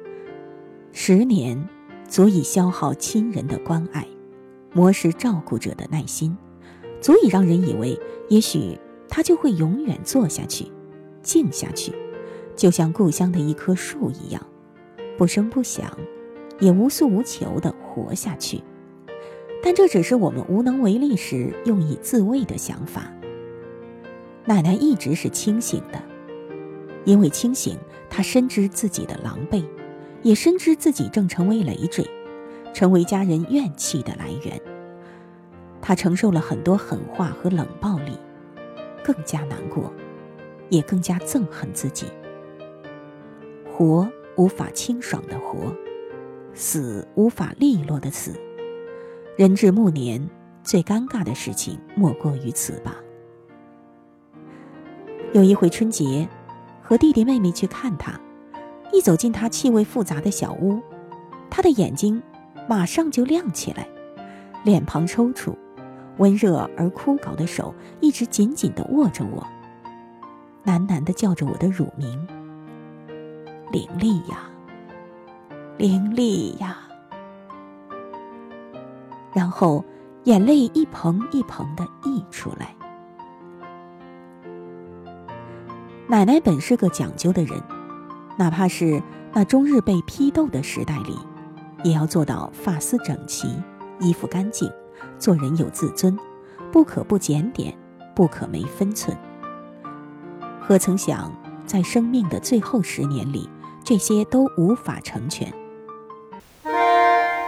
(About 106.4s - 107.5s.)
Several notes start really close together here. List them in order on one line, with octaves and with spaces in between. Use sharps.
D#4 A#4 F4 F5 G5